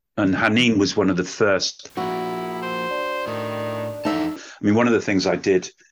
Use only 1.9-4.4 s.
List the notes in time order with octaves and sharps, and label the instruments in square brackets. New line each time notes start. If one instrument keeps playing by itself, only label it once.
[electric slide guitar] F3 A#3 [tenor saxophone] E4 [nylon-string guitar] F#4
[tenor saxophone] C5
[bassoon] D4
[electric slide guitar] A2 [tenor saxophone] D#3
[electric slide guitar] F2 E3 A5 [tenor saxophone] D3 [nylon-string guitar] D#4 E5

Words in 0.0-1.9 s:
And Haneen was one of the first.